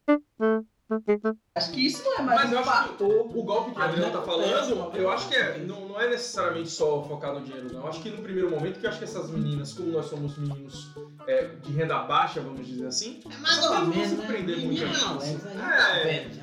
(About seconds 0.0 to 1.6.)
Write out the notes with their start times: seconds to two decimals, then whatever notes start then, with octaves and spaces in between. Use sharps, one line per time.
0.08 D4
0.41 A3
0.91 A3
1.08 G#3
1.24 A3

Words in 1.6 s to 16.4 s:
Acho que isso não é mais Mas um eu acho fator. O golpe que a Adriana tá falando, eu acho que é, não, não é necessariamente só focado no dinheiro, não. Eu acho que no primeiro momento, que eu acho que essas meninas, como nós somos meninos é, de renda baixa, vamos dizer assim, É mais ou não menos, se né? prender muito gente tá É, vendo já.